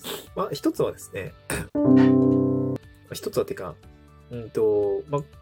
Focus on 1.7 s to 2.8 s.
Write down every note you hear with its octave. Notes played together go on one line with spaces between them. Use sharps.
D4
G2 C3 C4
G2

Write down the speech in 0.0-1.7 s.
まあ、一つはですね、